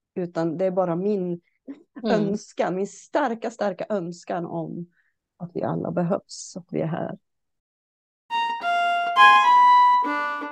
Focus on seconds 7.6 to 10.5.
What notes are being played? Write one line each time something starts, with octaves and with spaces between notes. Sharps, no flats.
A#5
F5
G#5 C6
B5
D4